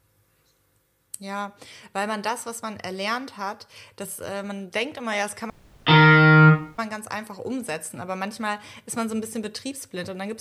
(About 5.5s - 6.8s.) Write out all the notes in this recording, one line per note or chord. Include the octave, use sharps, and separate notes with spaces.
D#3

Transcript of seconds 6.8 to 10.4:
man ganz einfach umsetzen, aber manchmal ist man so ein bisschen betriebsblind und dann gibt